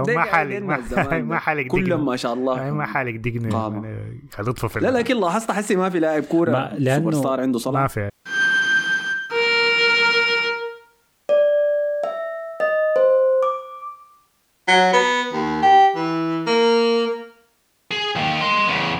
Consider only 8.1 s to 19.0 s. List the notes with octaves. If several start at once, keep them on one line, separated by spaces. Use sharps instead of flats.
G6
A#4
D5
E5
D#5
C5
D6
F#3
B3
D#2
G4
E3
A#3
G#4
D#3 A#3
D#5 C6
E2 C#3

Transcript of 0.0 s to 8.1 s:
ما لنا ما, ما. حالق كلهم ما شاء الله. ما حالق دقنه قامة. يعني هتطفى في لا. لكن لاحظت حسي ما في لاعب كورة ما- لأنه- سوبر ستار عنده صلعة ما في